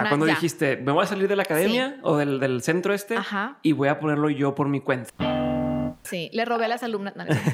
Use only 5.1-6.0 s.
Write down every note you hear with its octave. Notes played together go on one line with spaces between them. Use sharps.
E2 D3 B3 D#5 G5 A5